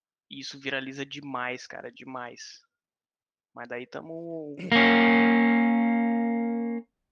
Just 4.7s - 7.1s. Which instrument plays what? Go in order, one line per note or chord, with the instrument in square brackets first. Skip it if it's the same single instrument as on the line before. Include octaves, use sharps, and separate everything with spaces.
[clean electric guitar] A#3 C#4